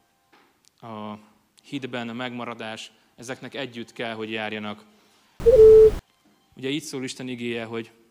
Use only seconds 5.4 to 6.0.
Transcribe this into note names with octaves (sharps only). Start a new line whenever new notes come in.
A#4
C5
A4